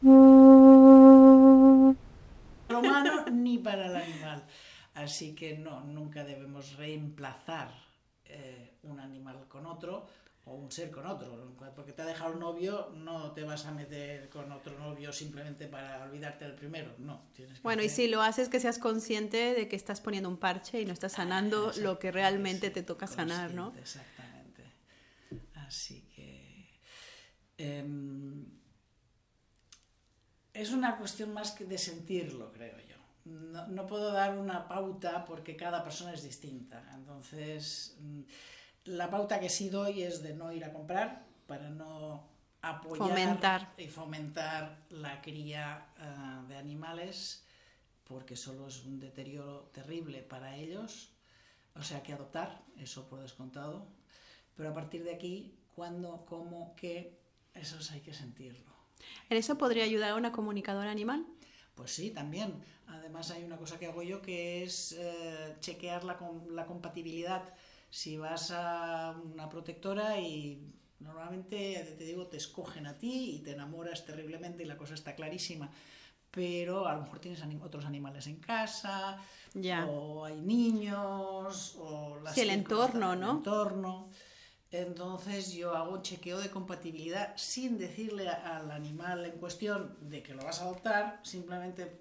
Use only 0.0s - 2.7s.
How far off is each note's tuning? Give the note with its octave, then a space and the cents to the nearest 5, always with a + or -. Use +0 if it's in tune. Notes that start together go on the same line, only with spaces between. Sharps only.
C4 +30